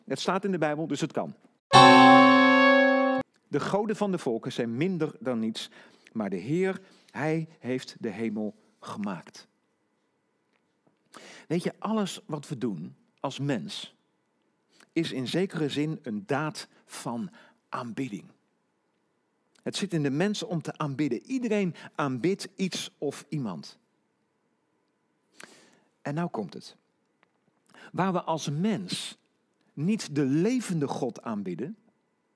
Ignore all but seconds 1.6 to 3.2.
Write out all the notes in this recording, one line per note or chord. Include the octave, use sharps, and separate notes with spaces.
C4 F#4 A4 C#5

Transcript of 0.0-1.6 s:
Het staat in de Bijbel, dus het kan.